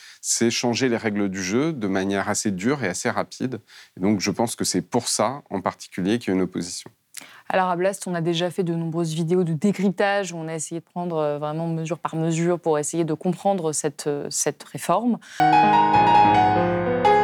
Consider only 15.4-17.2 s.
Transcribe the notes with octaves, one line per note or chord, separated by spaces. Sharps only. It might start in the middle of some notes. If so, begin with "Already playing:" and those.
Already playing: D#3 F#5
G#5
G#3
A#5
A#1 G#5
A#5
G#5
G#2
F#5
F3
B3
G#4